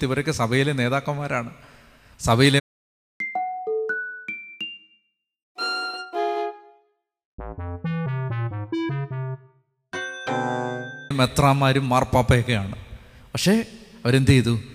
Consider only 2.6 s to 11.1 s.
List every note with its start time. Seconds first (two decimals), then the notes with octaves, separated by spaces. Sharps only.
3.20 C7
3.35 F#5
3.67 A4
3.89 F#6
4.28 D7
4.61 F7
5.58 F#4 F6
6.13 F4 G#4
7.38 A1
7.58 F2
7.84 E3
8.06 C3
8.30 A#2
8.51 G#2
8.72 E4
8.89 C#3
9.11 C3
9.93 F#4 C5 F#5 G6
10.27 B2 D3 C4 G5